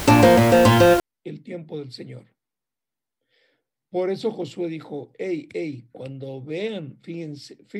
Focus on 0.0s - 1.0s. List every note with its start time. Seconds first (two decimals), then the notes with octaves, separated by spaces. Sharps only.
0.08 A#2 D4
0.22 F3 A#3
0.37 A#2
0.52 F3
0.65 A#2 F4
0.80 F3